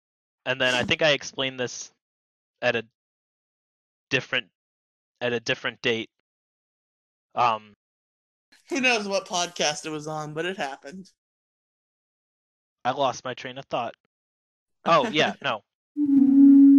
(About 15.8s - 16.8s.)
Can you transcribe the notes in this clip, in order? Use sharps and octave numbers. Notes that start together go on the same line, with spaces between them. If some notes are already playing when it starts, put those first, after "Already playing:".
D4
C#4
B3
C#4